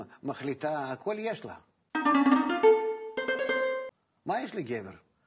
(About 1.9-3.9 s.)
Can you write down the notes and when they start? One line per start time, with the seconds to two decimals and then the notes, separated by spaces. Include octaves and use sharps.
1.95 D#4
2.05 D4
2.14 C#4
2.26 C#4
2.31 D4
2.36 D#4
2.49 F4
2.63 A4
3.17 C5
3.28 C5
3.39 C#5
3.49 C5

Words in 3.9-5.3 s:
מה יש לגבר?